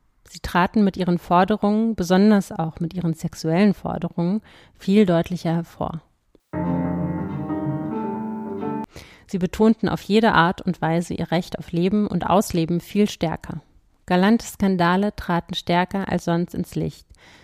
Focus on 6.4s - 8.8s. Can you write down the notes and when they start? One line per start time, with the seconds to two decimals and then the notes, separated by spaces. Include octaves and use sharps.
6.53 F2 D#4
6.64 C4
6.69 D#3
6.74 D4
6.84 F2
7.01 D#3
7.17 G2
7.32 D#3
7.49 G2 D#4
7.65 D#3
7.81 A2
7.91 A3
8.03 G3
8.13 A2
8.45 G2 G3
8.61 D3 A3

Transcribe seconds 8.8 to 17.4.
Sie betonten auf jede Art und Weise ihr Recht auf Leben und Ausleben viel stärker. Galante Skandale traten stärker als sonst ins Licht.